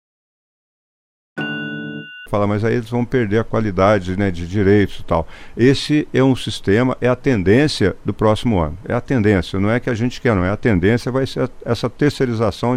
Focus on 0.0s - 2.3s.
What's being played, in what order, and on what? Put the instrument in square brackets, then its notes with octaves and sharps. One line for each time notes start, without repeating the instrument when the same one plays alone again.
[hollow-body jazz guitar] D#2 A2 D3 [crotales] F#6 F7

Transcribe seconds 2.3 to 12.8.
falar, mas aí eles vão perder a qualidade né, de direitos e tal. Esse é um sistema, é a tendência do próximo ano. É a tendência, não é que a gente quer, não é a tendência, vai ser essa terceirização